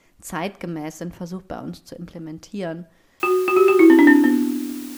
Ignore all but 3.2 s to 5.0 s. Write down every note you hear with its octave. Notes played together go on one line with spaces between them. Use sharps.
F#4
F#4
G4
F#4
E4
C4
D4
C4
B3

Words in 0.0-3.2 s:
zeitgemäß sind, versucht bei uns zu implementieren.